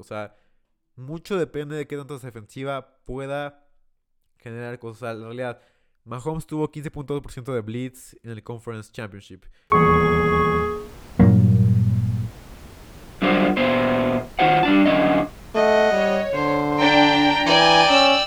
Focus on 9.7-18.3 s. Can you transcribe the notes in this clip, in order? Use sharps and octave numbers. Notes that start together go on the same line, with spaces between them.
D#1 E2 G#4 C#6
G2 A#2 F#3 A#3
D3 F#3 G3 F4 A#4 C5
A#2 B3 C5
D#3 D#4 F4 C5 F#5
G3 D4 A5
F#2 D3 D#3 C#4 D#5
A3 D#5 F#5
G3 C#5
D3 C5
D4 G5 A#5
E3 D5 G5 G#5
C#4 E6